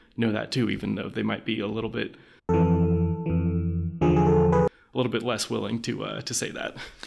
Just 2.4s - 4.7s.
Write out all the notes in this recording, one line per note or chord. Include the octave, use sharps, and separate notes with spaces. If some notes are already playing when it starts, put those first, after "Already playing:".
F2 E3 A4
F2 E3
E2 D3 F3 G#4
G#4
A4
G#4 B4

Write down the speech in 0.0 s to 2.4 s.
know that too, even though they might be a little bit